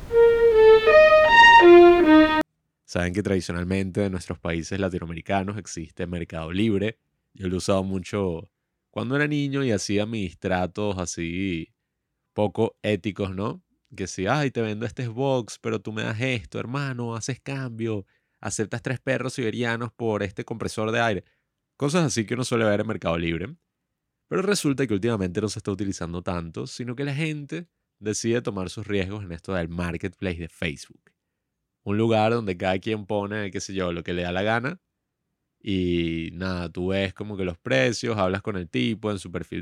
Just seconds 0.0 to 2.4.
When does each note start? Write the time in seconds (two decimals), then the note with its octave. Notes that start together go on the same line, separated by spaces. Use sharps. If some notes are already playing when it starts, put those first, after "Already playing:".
0.13 A#4
0.54 A4
0.91 D#5
1.30 A#5
1.64 F4
2.04 D#4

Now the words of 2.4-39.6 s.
Saben que tradicionalmente en nuestros países latinoamericanos existe Mercado Libre. Yo lo he usado mucho cuando era niño y hacía mis tratos así poco éticos, ¿no? Que si, ay, te vendo este Xbox, pero tú me das esto, hermano, haces cambio, aceptas tres perros siberianos por este compresor de aire. Cosas así que uno suele ver en Mercado Libre. Pero resulta que últimamente no se está utilizando tanto, sino que la gente decide tomar sus riesgos en esto del marketplace de Facebook. Un lugar donde cada quien pone, qué sé yo, lo que le da la gana. Y nada, tú ves como que los precios, hablas con el tipo en su perfil